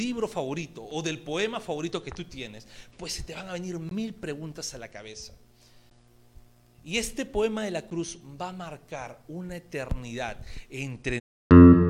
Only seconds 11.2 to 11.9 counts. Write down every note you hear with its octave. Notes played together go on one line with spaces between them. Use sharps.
F2